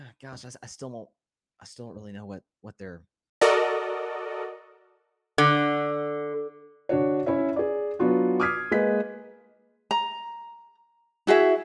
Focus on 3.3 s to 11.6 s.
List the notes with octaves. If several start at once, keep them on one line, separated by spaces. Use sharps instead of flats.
F#4 A4 A#4 D5 D#5
D3
D3 D4 F#4 C#5
C#4 E4 C#5 E5
G#4 D5
F#3 B3 D4 F4 F#4
D6 D#6 F6 G#6 B6 C7
G#3 A#3 B4 D#5 B6
A#5
E4 F#4 G#4 E5